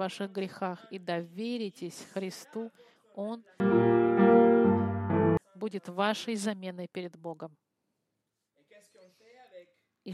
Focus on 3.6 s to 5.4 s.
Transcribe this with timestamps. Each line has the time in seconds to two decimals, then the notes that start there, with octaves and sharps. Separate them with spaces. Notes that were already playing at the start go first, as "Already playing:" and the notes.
Already playing: A#2 G3 A#3
3.71 A#2
4.17 G3 A#3
4.64 G2
5.10 E3 A3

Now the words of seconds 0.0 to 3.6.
ваших грехах и доверитесь Христу, Он